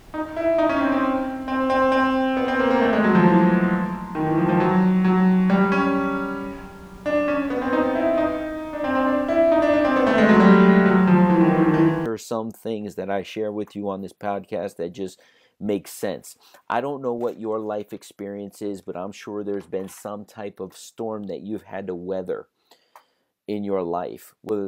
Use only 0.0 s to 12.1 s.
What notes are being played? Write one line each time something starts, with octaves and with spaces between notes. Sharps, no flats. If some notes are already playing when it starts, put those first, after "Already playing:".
D#4
E4
D#4
C#4
C4
C4
C4
C4
C4
B3
C4
A#3
A#3
A3
G#3
F#3
F3
E3
D#3
E3
F3
F3
F#3
F#3
G3
C#4
D4
C#4
B3
C4
D#4
E4
D#4
D4
C4
C4
D4
E4
D#4
D4
D4
C4
B3
A3
G#3
F#3
G3
F#3
F3
E3
D#3
E3
D#3
E3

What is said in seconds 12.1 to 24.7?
are some things that I share with you on this podcast that just make sense. I don't know what your life experience is, but I'm sure there's been some type of storm that you've had to weather in your life, whether